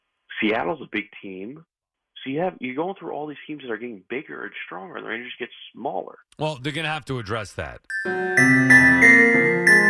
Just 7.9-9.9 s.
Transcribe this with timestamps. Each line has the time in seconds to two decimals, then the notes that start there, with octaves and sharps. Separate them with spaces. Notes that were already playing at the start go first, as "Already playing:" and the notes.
Already playing: G6 A6
8.05 F#3
8.37 C3 A6 B6
8.69 F2 A6 B6
9.02 A#3 A#6 C7
9.34 F3
9.67 G#3 A6 B6